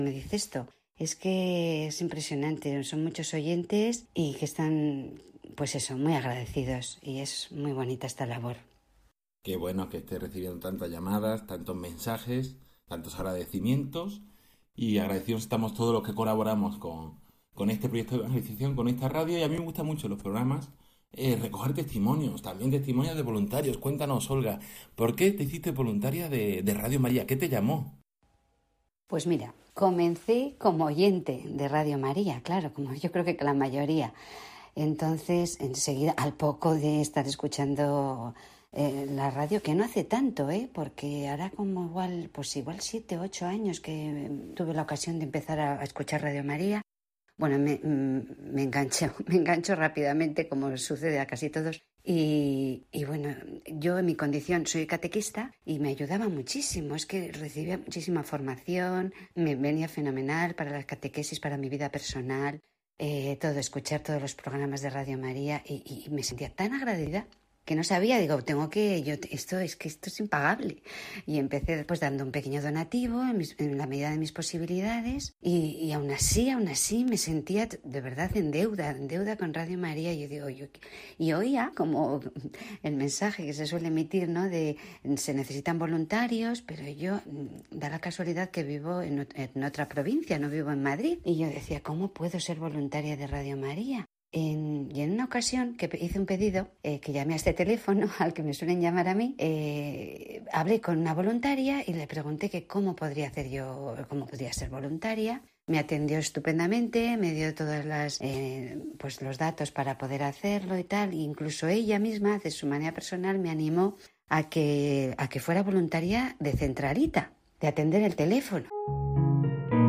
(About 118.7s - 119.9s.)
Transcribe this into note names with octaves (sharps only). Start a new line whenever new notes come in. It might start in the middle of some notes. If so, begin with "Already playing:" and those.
Already playing: G#4
C#2
C#3 E3
B1 A#4
A#2 A#3 D#4 B4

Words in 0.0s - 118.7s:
me dice esto. Es que es impresionante, son muchos oyentes y que están, pues eso, muy agradecidos y es muy bonita esta labor. Qué bueno que esté recibiendo tantas llamadas, tantos mensajes, tantos agradecimientos y agradecidos estamos todos los que colaboramos con, con este proyecto de evangelización, con esta radio y a mí me gustan mucho los programas eh, recoger testimonios, también testimonios de voluntarios. Cuéntanos, Olga, ¿por qué te hiciste voluntaria de, Radio María? ¿Qué te llamó? Pues mira, comencé como oyente de Radio María, claro, como yo creo que la mayoría. Entonces, enseguida, al poco de estar escuchando eh, la radio, que no hace tanto, ¿eh? porque ahora como igual, pues igual siete, ocho años que tuve la ocasión de empezar a escuchar Radio María, bueno, me, mm, me engancho, me engancho rápidamente, como sucede a casi todos. Y, bueno, yo en mi condición soy catequista y me ayudaba muchísimo. Es que recibía muchísima formación, me venía fenomenal para las catequesis, para mi vida personal, eh, todo, escuchar todos los programas de Radio María y, y me sentía tan agradecida que no sabía, digo, tengo que, yo, esto es que esto es impagable. Y empecé después dando un pequeño donativo en, la medida de mis posibilidades y, y, aún así, aún así me sentía de verdad en deuda, en deuda con Radio María. Yo digo, yo, y oía como el mensaje que se suele emitir, ¿no? De se necesitan voluntarios, pero yo mm, da la casualidad que vivo en, en otra provincia, no vivo en Madrid. Y yo decía, ¿cómo puedo ser voluntaria de Radio María? En, y en una ocasión que hice un pedido, eh, que llamé a este teléfono al que me suelen llamar a mí, eh, hablé con una voluntaria y le pregunté que cómo podría hacer yo, cómo podría ser voluntaria. Me atendió estupendamente, me dio todos las, eh, pues los datos para poder hacerlo y tal. E incluso ella misma, de su manera personal, me animó a que, a que fuera voluntaria de centralita de atender el teléfono.